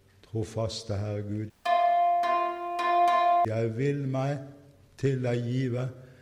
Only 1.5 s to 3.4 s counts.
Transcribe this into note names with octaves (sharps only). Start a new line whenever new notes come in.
F4
F4
F4
F4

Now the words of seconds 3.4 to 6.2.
Jeg vil meg til deg give,